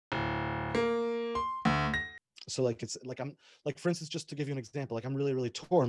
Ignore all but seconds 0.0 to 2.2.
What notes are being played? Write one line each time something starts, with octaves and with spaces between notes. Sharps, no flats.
D1
A#3
C6
D2
A#6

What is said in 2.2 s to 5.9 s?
so like it's like I'm like for instance, just to give you an example, like I'm really, really torn.